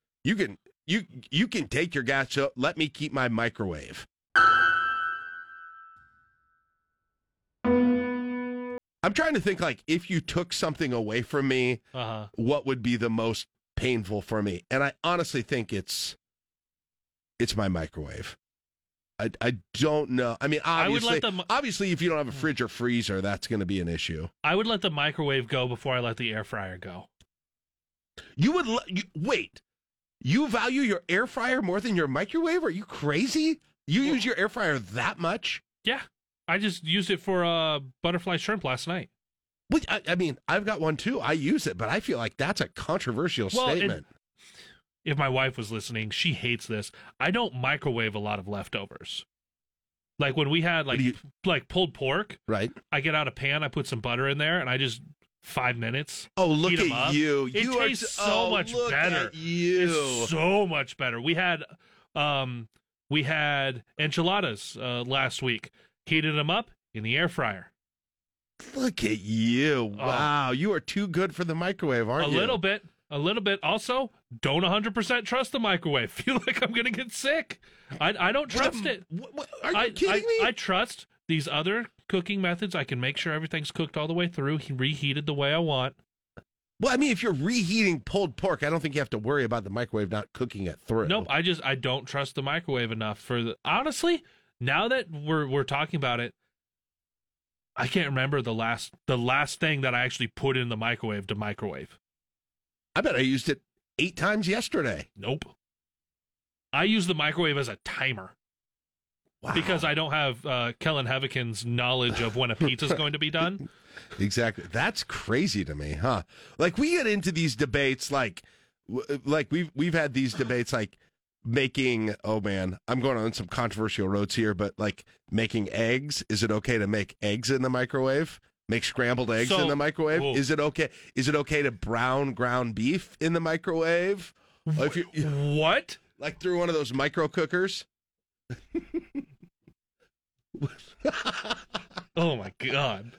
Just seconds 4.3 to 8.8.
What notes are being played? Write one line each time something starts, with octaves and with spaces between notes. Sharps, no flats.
E6 F#6 G6
B3